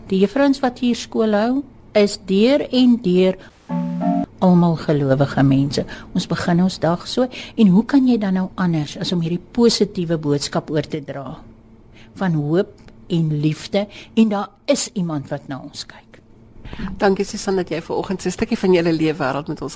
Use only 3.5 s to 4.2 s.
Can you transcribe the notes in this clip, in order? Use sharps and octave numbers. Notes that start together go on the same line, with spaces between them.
F3 B3
F#3 A#3 C#4 F5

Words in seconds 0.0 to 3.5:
Die juffrouens wat hier skool hou, is deur en deur